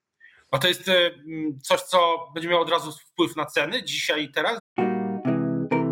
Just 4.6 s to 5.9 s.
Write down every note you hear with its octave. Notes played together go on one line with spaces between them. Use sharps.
A#2 G3 A#3 D#4 F#4
C3 E3 G#3
C3 E3 A3 A#4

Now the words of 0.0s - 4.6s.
A to jest coś, co będzie miało od razu wpływ na ceny dzisiaj i teraz?